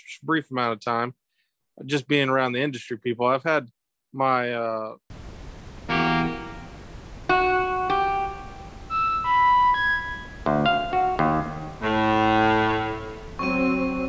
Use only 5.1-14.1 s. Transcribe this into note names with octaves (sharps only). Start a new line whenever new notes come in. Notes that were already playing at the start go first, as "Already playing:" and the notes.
E2 A#3 F#4 G4
F#4
G4
E6
B5
G#6
D2
F5
F#4
D#2
A2
F#3 C4 C#6 D#7